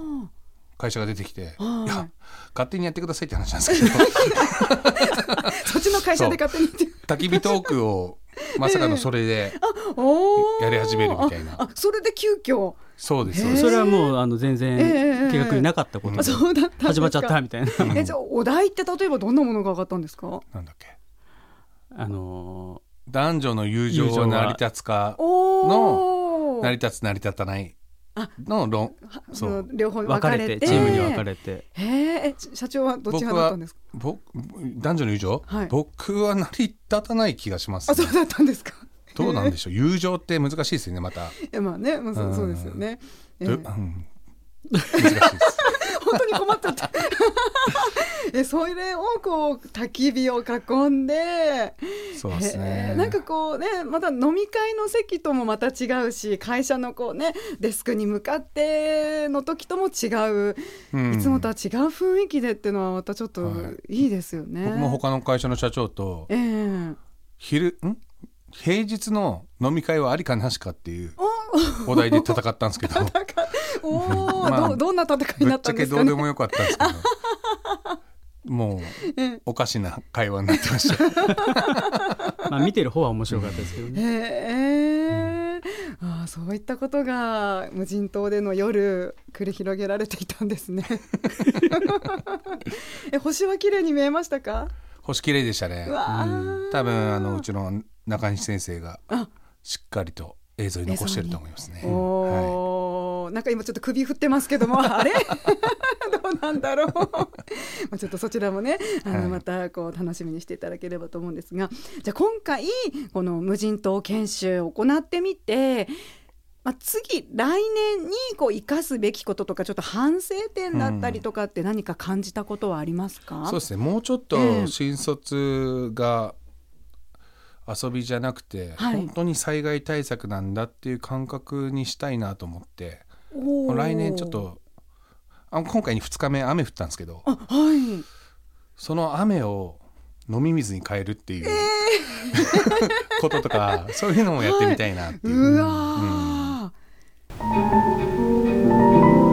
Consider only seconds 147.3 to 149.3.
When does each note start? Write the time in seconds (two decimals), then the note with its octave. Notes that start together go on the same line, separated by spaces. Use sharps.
147.40 A2 A#5
147.51 G#3 A5
147.61 G#5
147.71 G#3 A5
147.87 F#3
148.02 F#3
148.17 A#3
148.33 B3
148.49 G3
148.64 A#2
148.70 A5
148.79 G3 A#5
148.95 E3
149.02 B5
149.10 C4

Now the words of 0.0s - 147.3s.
会社が出てきて、はい。いや勝手にやってくださいって話なんですけど。そっちの会社で勝手に言って。焚き火トークをまさかのそれで、おー。やり始めるみたいな。ああそれで急遽。そうです。そうへー。それはもうあの全ええ然計画になかったことええでそうだったんですか。始まっちゃったみたいな。えじゃあお題って例えばどんなものが上がったんですか？なんだっけ？あの男女の友情は成り立つかおお成り立つ成り立たないの論そそう。う両方ー分かれてチームに分かれて。へええ社長はどっち派だったんですか？僕男女の友情、はい。僕は成り立たない気がします、あそうだったんですか？どうなんでしょう？友情って難しいですよねまた、 えまあね、まあ、そうですよね、えどえうん難しいです本当に困っちゃった。えそれをこう焚き火を囲んで。そうですね。なんかこうねまた飲み会の席ともまた違うし会社のこうねデスクに向かっての時とも違う、うん。いつもとは違う雰囲気でっていうのはまたちょっとはい。いいですよね。僕も他の会社の社長とええ。昼ん？平日の飲み会はありかなしかっていうお題で戦ったんですけど。なんかおー、まあどどんな戦いになったんですかね。どうでもよかったんですけどもうおかしな会話になってましたまあ見てる方は面白かったですけどねへえ、ああそういったことが無人島での夜繰り広げられていたんですね。え星は綺麗に見えましたか？星綺麗でしたねうわあ、多分あのうちの中西先生があしっかりと映像に残してると思いますね。はおお、なんか今ちょっと首振ってますけども、 あれ？どうなんだろう？まあちょっとそちらもね、あのはい。またこう楽しみにしていただければと思うんですが、じゃあ今回この無人島研修を行ってみて。まあ、次来年にこう生かすべきこととかちょっと反省点だったりとかって何か感じたことはありますか、い、そうですね。もうちょっええ。と新卒が遊びじゃなくて、はい。本当に災害対策なんだっていう感覚にしたいなと思って来年ちょっと あ今回に2日目雨降ったんですけどあはい。その雨を飲み水に変えるっていう、こととかそういうのもやってみたいなっていう、うわー、ま